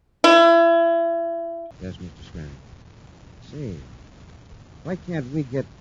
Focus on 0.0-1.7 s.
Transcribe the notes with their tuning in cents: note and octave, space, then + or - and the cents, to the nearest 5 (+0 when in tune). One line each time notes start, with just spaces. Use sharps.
E4 +30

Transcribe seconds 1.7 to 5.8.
Yes, Mr. Scranton. Say, why can't we get